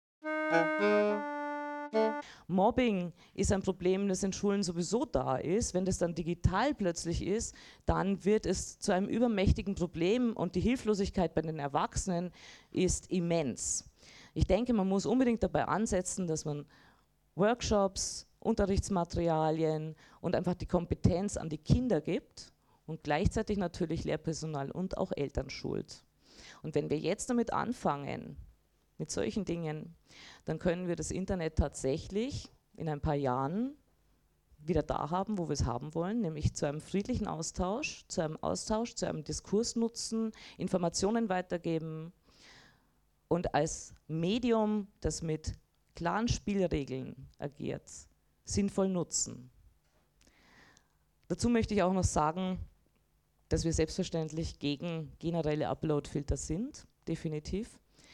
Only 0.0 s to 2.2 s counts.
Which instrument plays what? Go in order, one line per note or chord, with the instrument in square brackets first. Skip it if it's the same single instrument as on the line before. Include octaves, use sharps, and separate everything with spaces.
[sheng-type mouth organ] D#4
[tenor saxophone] E3
G#3
[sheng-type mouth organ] D4
[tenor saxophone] A3 [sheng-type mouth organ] D4